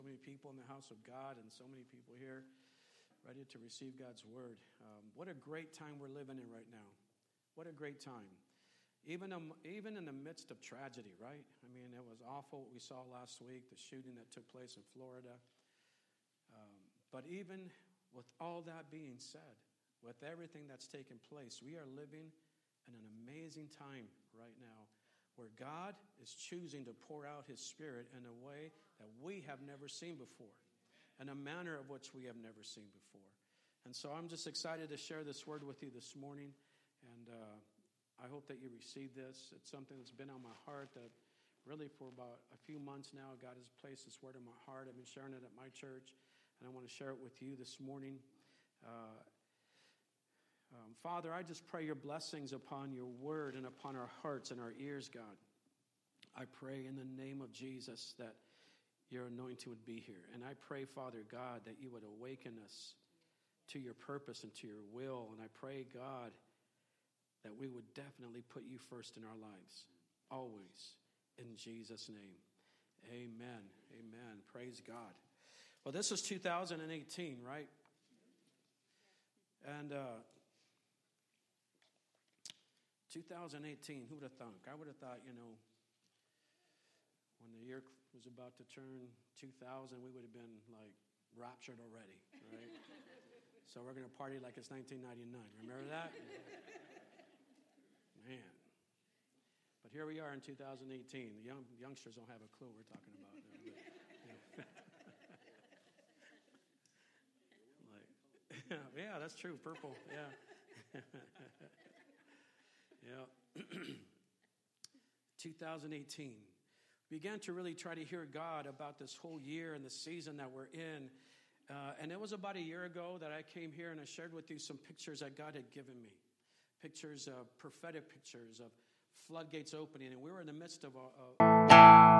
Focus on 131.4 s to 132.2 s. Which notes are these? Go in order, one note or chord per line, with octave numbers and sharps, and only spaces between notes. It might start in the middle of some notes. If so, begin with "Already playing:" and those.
Already playing: A2 E3 A3
A2 E3